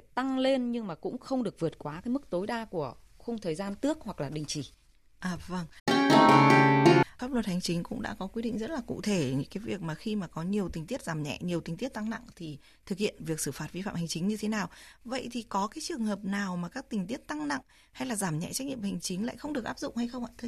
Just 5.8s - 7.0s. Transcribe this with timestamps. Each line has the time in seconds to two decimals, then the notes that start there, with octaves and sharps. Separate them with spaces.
5.88 C#4 G4 G5
6.10 A3 C4 D#4
6.29 C#3 D4
6.50 G4
6.86 F3 F4 F#4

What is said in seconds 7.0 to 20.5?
pháp luật hành chính cũng đã có quy định rất là cụ thể những cái việc mà khi mà có nhiều tình tiết giảm nhẹ, nhiều tình tiết tăng nặng thì thực hiện việc xử phạt vi phạm hành chính như thế nào. Vậy thì có cái trường hợp nào mà các tình tiết tăng nặng hay là giảm nhẹ trách nhiệm hành chính lại không được áp dụng hay không ạ, thưa